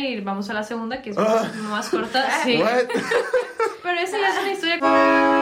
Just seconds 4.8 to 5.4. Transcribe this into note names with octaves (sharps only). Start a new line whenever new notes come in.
C#4 E4 G#4 C#5
A#5
G#5